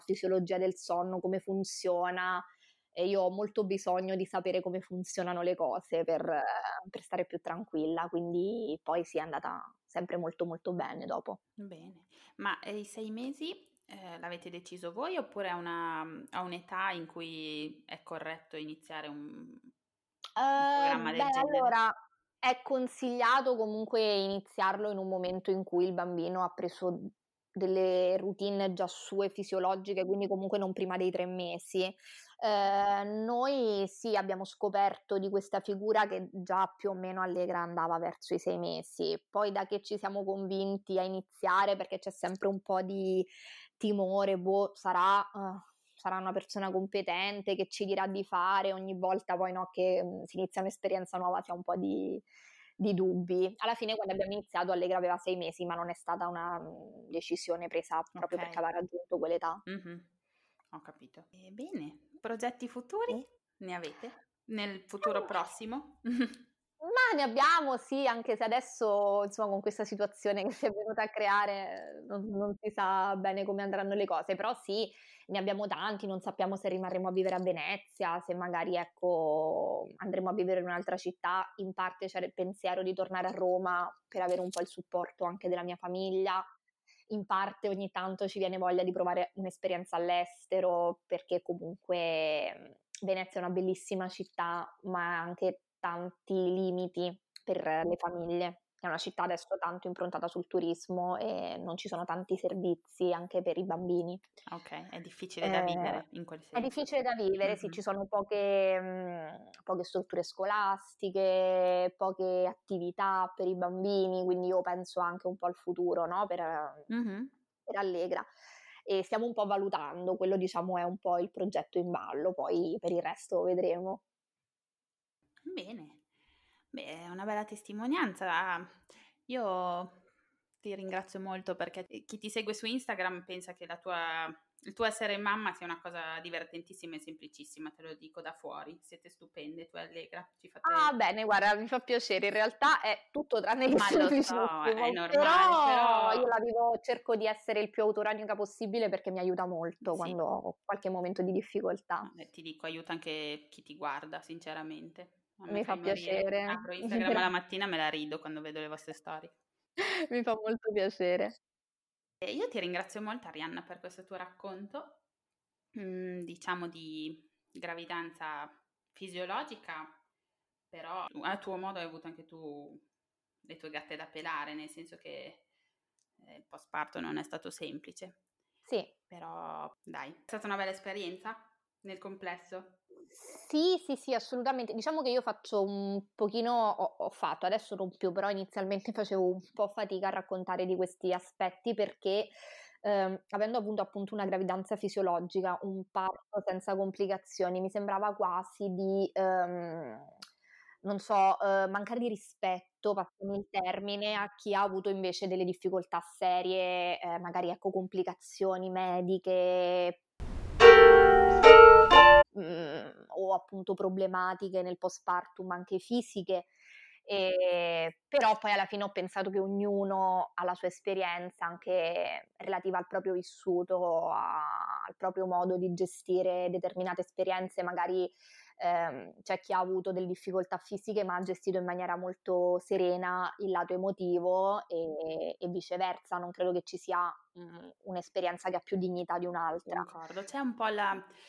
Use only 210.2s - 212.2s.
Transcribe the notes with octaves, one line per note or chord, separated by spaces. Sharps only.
A3 F#4 G4 A#4
A4 A#4 D#5
F4 D5 A5